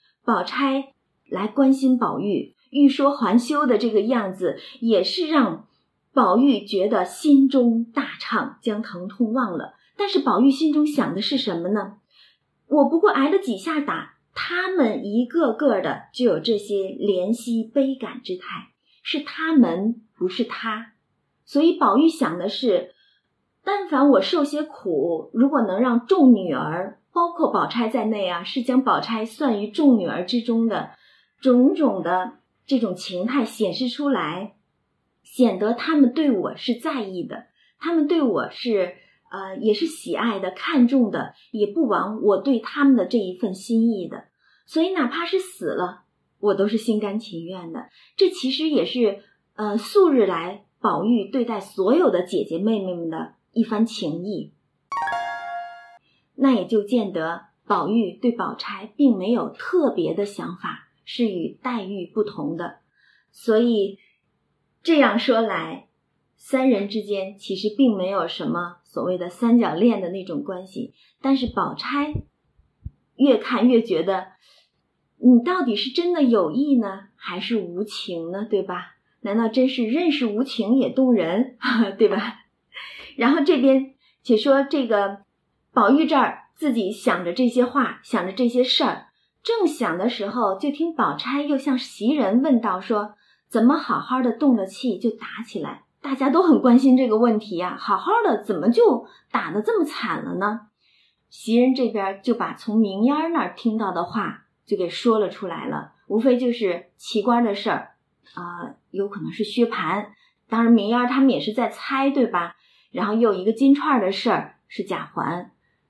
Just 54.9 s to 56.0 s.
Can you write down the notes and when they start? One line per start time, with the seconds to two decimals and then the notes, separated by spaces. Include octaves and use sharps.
54.92 C#6
54.97 A#5
55.02 G5
55.07 G#6
55.12 F5